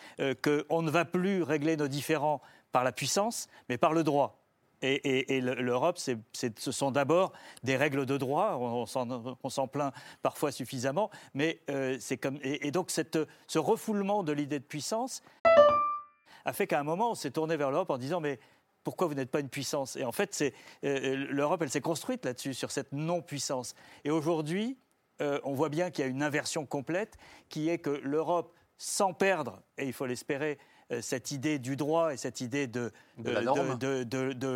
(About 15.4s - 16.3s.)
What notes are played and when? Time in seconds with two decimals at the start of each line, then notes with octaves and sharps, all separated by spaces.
15.45 E5
15.57 D5
15.69 D6